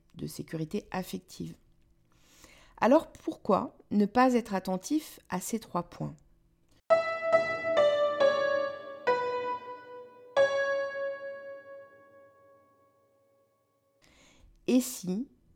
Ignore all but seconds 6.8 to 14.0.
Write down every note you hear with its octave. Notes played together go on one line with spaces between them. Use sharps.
E5
E5
D5
C#5
B4
C#5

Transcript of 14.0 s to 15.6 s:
Et si